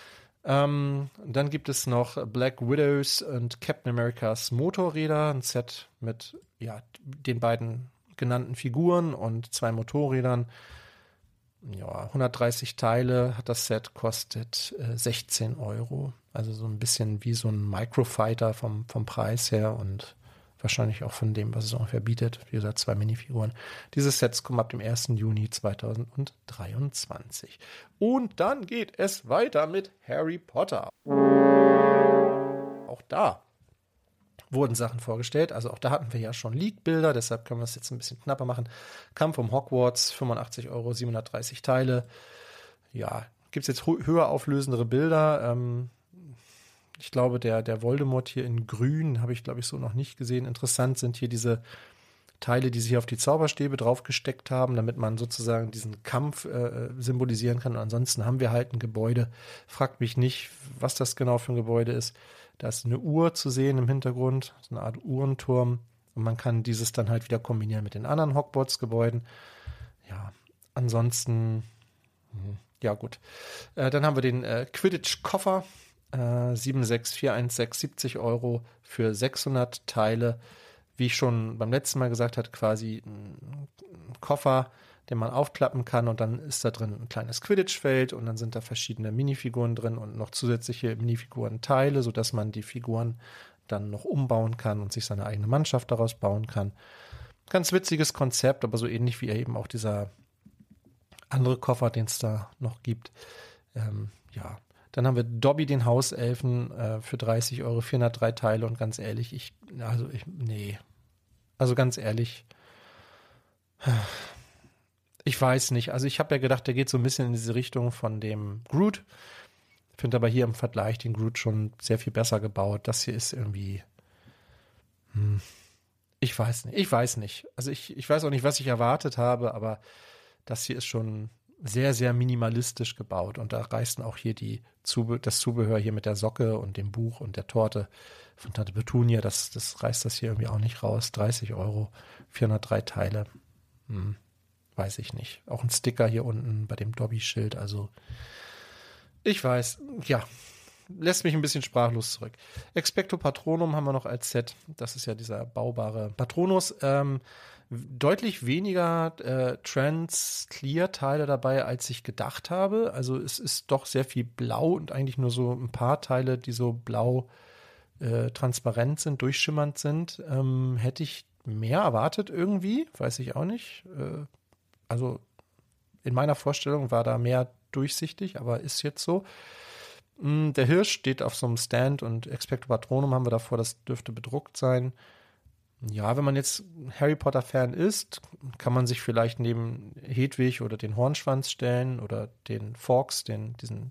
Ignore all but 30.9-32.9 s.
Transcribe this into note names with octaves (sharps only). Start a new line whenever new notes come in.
C#3 G3 A3 C#4 G4